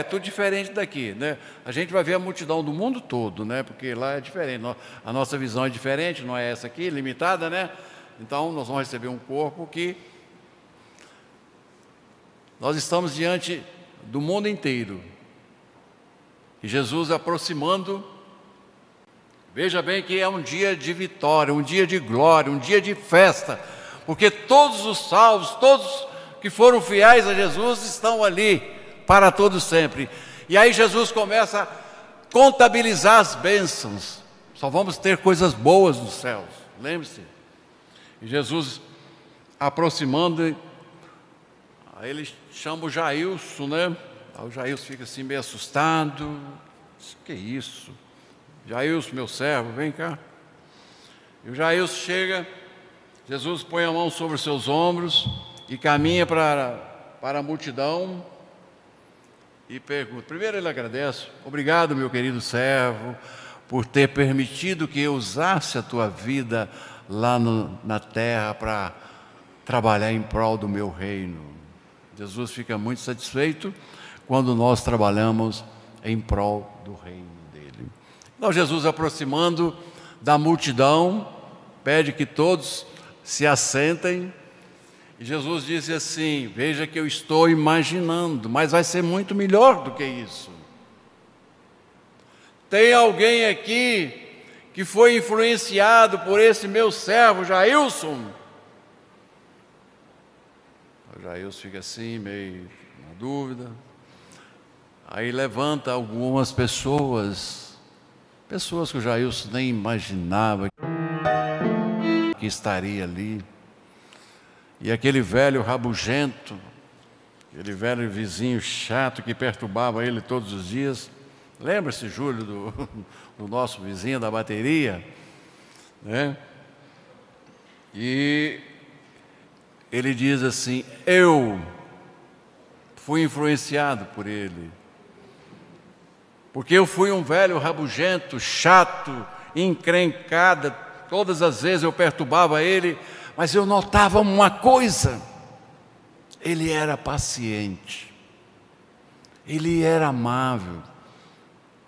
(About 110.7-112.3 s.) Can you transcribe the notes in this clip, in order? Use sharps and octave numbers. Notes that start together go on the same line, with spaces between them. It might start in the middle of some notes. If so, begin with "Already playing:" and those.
D#3 E3
D#5 F#5 A6
F3 A3
E4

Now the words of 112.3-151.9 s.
que estaria ali. E aquele velho rabugento, aquele velho vizinho chato que perturbava ele todos os dias. Lembra-se, Júlio, do, do, nosso vizinho da bateria? Né? E ele diz assim: Eu fui influenciado por ele, porque eu fui um velho rabugento, chato, encrencada, todas as vezes eu perturbava ele, mas eu notava uma coisa. Ele era paciente, ele era amável,